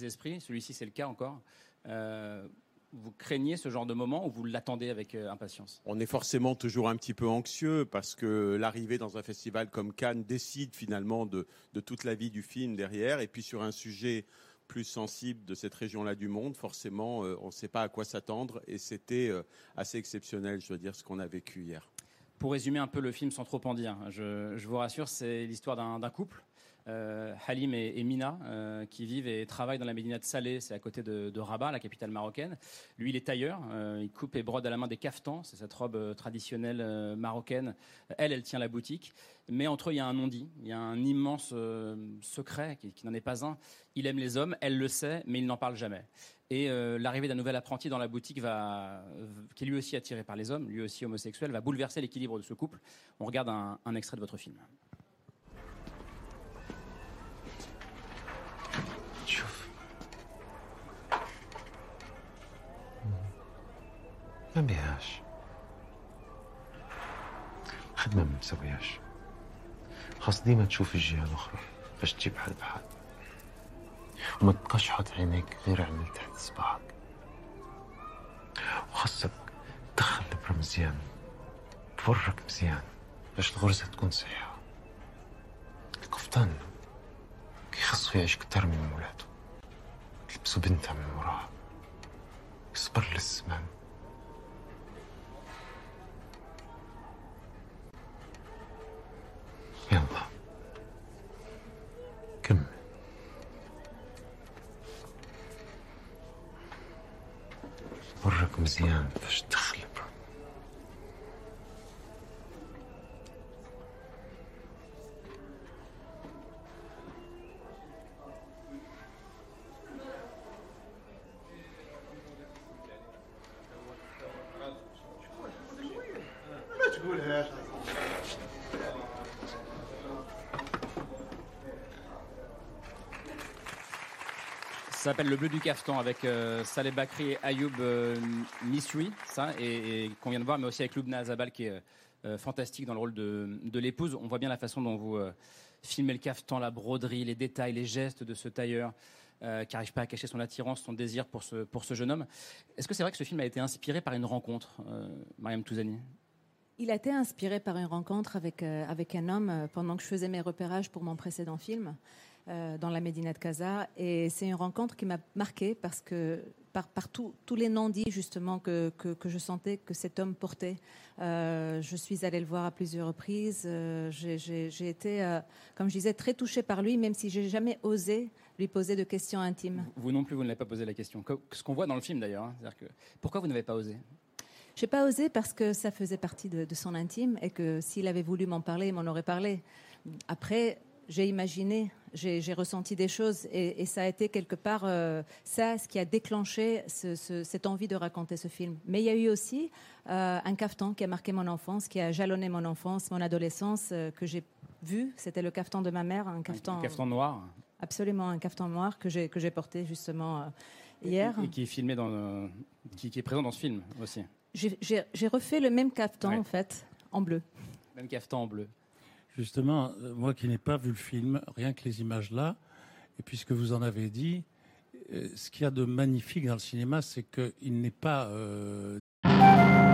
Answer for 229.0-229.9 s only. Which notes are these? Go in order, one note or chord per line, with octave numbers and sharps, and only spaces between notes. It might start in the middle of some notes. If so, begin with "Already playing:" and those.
F2 C#3 G3
G5
F5